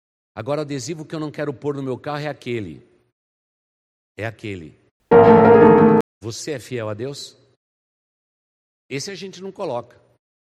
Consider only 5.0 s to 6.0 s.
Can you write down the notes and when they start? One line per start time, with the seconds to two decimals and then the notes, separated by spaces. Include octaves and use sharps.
5.11 A1 A#3 A#4
5.27 A3 A4
5.37 A1
5.44 A#3 A#4
5.54 G#4
5.61 D#3 A3 A4
5.77 A3 A4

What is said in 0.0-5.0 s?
Agora, o adesivo que eu não quero pôr no meu carro é aquele. É aquele.